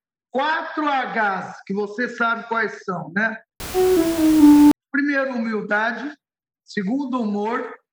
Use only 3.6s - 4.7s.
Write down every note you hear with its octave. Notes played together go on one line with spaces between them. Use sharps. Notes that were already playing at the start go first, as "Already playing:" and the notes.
F#4
E4
D#4
D4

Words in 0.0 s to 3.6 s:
quatro Hs, que você sabe quais são, né?